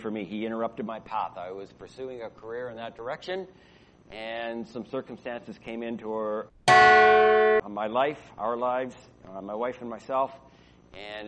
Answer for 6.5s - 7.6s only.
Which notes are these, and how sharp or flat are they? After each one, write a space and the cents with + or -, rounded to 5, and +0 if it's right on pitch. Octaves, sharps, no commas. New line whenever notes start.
A3 -25 F#4 -10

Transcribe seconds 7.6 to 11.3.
uh, my life, our lives, uh, my wife and myself, and